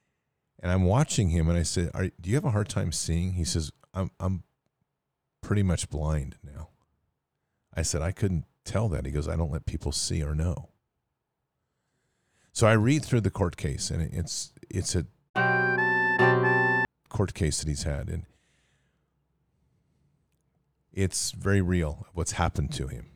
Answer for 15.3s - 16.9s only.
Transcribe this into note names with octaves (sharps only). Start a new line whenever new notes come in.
B2 F#3 C4 G4 G5
A5
B2 F#3 C4 G4 A5
A5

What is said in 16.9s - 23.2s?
court case that he's had and it's very real what's happened to him.